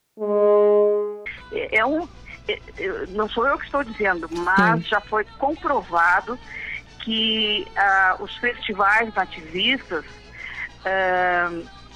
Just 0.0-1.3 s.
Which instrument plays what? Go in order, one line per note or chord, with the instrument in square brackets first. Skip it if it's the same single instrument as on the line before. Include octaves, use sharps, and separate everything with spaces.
[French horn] G#3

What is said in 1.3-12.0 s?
É, é um. É, não sou eu que estou dizendo, mas Sim. já foi comprovado que uh, os festivais nativistas uh,